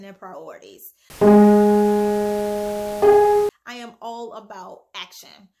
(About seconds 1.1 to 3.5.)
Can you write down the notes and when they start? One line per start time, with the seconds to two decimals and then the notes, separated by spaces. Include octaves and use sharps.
1.21 G#3
3.02 G#4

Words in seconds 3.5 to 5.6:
I am all about action.